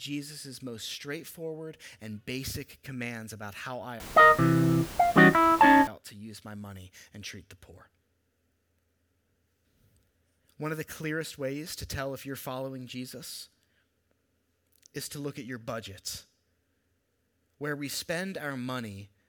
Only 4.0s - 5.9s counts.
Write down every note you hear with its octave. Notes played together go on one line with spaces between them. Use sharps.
A#4 D#5
C3 E3
F5
E3 G3 C#4 D#4 F#4
E4
C#4 D#4 C#5 A5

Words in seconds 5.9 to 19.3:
ought to use my money and treat the poor. One of the clearest ways to tell if you're following Jesus is to look at your budget. Where we spend our money